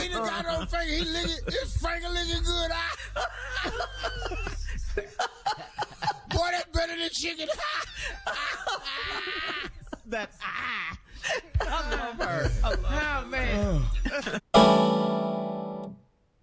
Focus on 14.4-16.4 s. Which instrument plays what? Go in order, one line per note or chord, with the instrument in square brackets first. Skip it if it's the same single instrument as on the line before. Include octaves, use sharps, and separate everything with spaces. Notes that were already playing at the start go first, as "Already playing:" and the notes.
[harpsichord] E3 G3 A3 C#4 D4 E4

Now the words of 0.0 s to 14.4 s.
he done got on finger. He licking. His finger licking good. Ah. Boy, that's better than chicken. That's ah. I love her. Oh man.